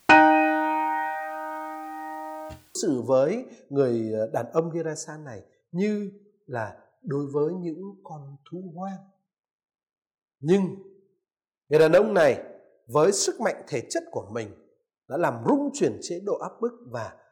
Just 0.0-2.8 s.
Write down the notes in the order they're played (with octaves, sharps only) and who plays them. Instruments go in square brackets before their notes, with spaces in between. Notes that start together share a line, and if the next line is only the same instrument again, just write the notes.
[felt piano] D#4 G5 A#5 F#6 D#7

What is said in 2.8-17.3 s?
xử với người ờ, đàn ông Gerasa này như là đối với những con thú hoang. Nhưng người đàn ông này với sức mạnh thể chất của mình đã làm rung chuyển chế độ áp bức và